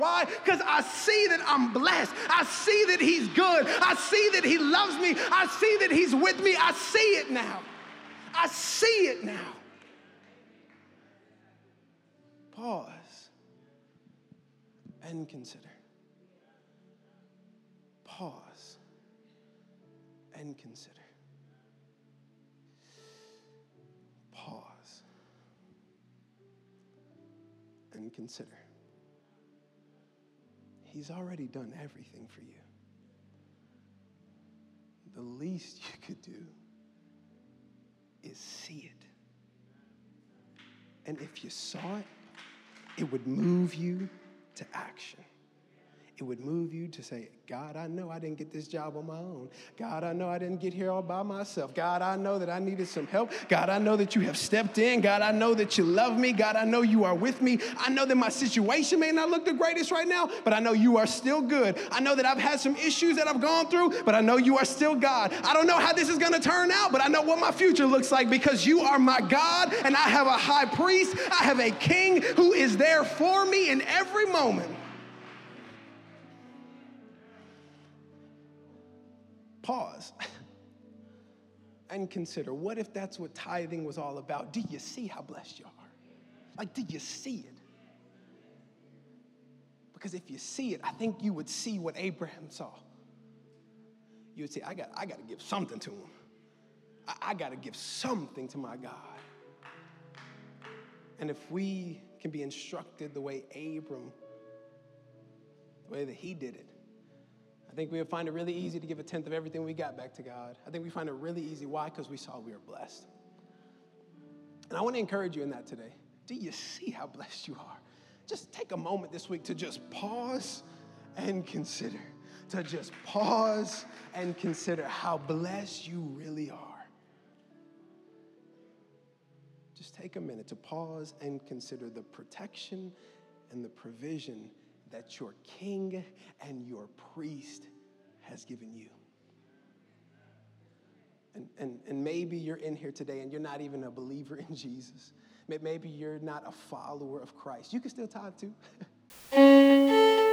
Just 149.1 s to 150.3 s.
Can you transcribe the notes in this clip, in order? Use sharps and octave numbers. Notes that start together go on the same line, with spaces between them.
C#4
A4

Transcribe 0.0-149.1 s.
Why? Because I see that I'm blessed. I see that He's good. I see that He loves me. I see that He's with me. I see it now. I see it now. Pause and consider. Pause and consider. Pause and consider. He's already done everything for you the least you could do is see it. And if you saw it, it would move you to action. It would move you to say, God, I know I didn't get this job on my own. God, I know I didn't get here all by myself. God, I know that I needed some help. God, I know that you have stepped in. God, I know that you love me. God, I know you are with me. I know that my situation may not look the greatest right now, but I know you are still good. I know that I've had some issues that I've gone through, but I know you are still God. I don't know how this is going to turn out, but I know what my future looks like because you are my God and I have a high priest. I have a king who is there for me in every moment. Pause and consider what if that's what tithing was all about? Do you see how blessed you are? Like, do you see it? Because if you see it, I think you would see what Abraham saw. You would say, I got, I got to give something to him. I, I got to give something to my God. And if we can be instructed the way Abram, the way that he did it, I think we would find it really easy to give a tenth of everything we got back to God. I think we find it really easy. Why? Because we saw we were blessed. And I want to encourage you in that today. Do you see how blessed you are? Just take a moment this week to just pause and consider. To just pause and consider how blessed you really are. Just take a minute to pause and consider the protection and the provision that your king and your priest has given you. And, and, and maybe you're in here today and you're not even a believer in Jesus. Maybe you're not a follower of Christ. You can still tithe too.